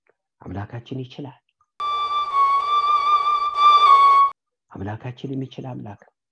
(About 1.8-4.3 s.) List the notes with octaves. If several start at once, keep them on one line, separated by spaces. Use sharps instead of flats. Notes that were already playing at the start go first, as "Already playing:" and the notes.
Already playing: D6
C#6
D6
D6
C#6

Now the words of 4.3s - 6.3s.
አምላካችን የሚችል አምላክ